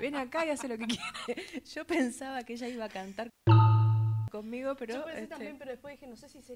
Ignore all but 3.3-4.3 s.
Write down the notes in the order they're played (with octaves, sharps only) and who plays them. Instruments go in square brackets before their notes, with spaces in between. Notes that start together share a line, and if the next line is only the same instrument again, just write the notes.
[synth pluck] A2 A5 D#6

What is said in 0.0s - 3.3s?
Viene acá y hace lo que quiere. Yo pensaba que ella iba a cantar